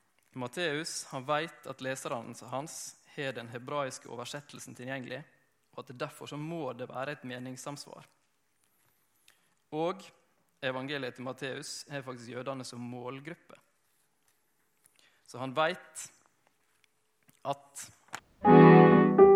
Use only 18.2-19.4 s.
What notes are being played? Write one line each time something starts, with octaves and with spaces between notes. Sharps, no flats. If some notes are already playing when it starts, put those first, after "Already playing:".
E3 G3 B3 D4 F#4 G#4
G4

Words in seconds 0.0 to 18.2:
Matteus han vet at leserne hans har den hebraiske oversettelsen tilgjengelig, og at derfor så må det være et meningssamsvar. Og evangeliet til Matteus har faktisk jødene som målgruppe. Så han veit at